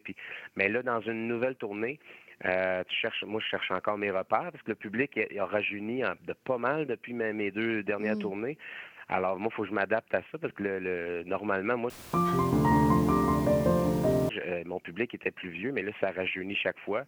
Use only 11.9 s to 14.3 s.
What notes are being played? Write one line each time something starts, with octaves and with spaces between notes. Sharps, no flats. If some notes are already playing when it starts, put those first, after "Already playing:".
F3 D6
C3
C6
D2
A#5
D2
F3 C6
C3 D6
D2 C6
D2 D5
F3 C5
D2
C3 D#5